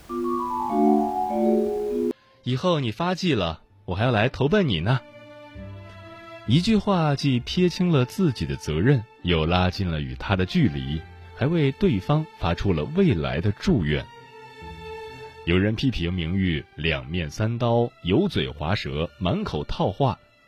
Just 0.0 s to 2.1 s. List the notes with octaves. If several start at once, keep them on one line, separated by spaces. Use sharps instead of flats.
B3 F4 D6
C#6
B5
A5
G#5
A3 D4 F#4 F5
F#5
G#5
F#5
A3 F4 D5
F#4
G#4
B3 F4